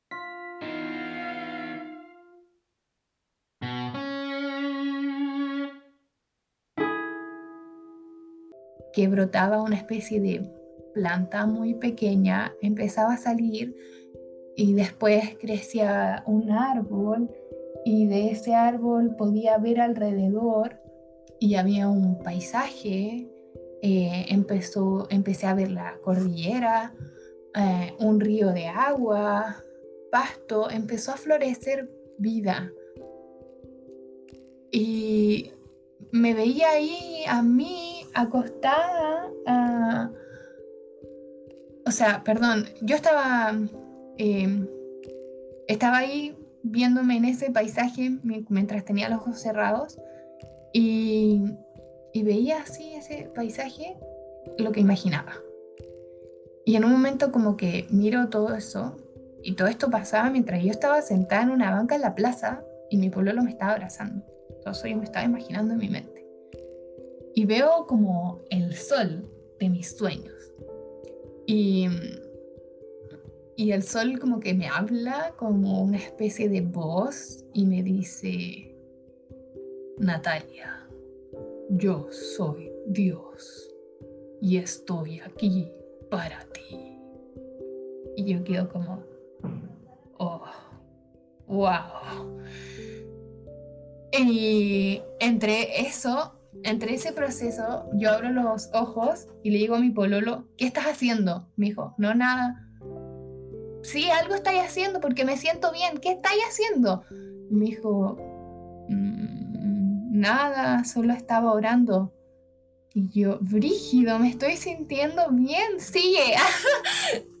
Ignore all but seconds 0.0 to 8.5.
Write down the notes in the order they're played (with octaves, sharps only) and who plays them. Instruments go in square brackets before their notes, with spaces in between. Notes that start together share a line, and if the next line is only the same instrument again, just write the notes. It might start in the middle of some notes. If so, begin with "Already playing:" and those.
[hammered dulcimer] F4 [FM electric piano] B6
[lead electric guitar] E3 B3 [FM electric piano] D#4 [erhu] F5
[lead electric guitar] B2
C#4
[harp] E4 G#4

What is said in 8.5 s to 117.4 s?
que brotaba una especie de planta muy pequeña, empezaba a salir y después crecía un árbol y de ese árbol podía ver alrededor y había un paisaje, eh, empezó, empecé a ver la cordillera, eh, un río de agua, pasto, empezó a florecer vida. Y me veía ahí a mí acostada, o sea, perdón, yo estaba, em, estaba ahí viéndome en ese paisaje mientras tenía los ojos cerrados y, y veía así ese paisaje, lo que imaginaba. Y en un momento como que miro todo eso y todo esto pasaba mientras yo estaba sentada en una banca en la plaza y mi pueblo me estaba abrazando. Todo eso yo me estaba imaginando en mi mente. Y veo como el sol de mis sueños. Y, y el sol como que me habla como una especie de voz y me dice, Natalia, yo soy Dios y estoy aquí para ti. Y yo quedo como, wow. Y entre eso, entre ese proceso, yo abro los ojos y le digo a mi pololo, ¿qué estás haciendo? Me dijo, no, nada. Sí, algo estáis haciendo porque me siento bien. ¿Qué estáis haciendo? Me dijo, mm, nada, solo estaba orando. Y yo, brígido, me estoy sintiendo bien, sigue.